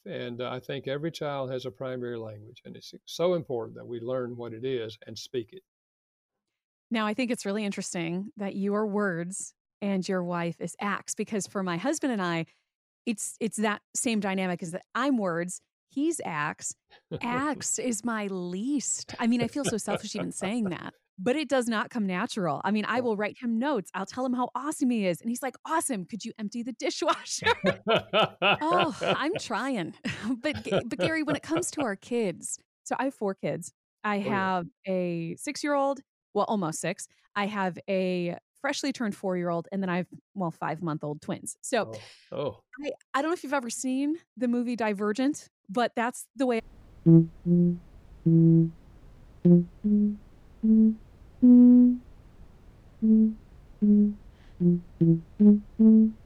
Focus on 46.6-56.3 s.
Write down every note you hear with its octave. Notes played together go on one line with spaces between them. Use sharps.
E3
F3
E3
F3
G#3
A3
B3
A3
G#3
F3
E3
G#3
A3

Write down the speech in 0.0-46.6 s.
And uh, I think every child has a primary language. And it's so important that we learn what it is and speak it. Now, I think it's really interesting that you are words and your wife is acts because for my husband and I, it's it's that same dynamic as that I'm words, He's Acts. Acts is my least. I mean, I feel so selfish even saying that, but it does not come natural. I mean, I will write him notes. I'll tell him how awesome he is. And he's like, Awesome. Could you empty the dishwasher? oh, I'm trying. but, but Gary, when it comes to our kids, so I have four kids. I have oh, yeah. a six year old, well, almost six. I have a freshly turned four year old, and then I have, well, five month old twins. So oh. oh. I, I don't know if you've ever seen the movie Divergent, but that's the way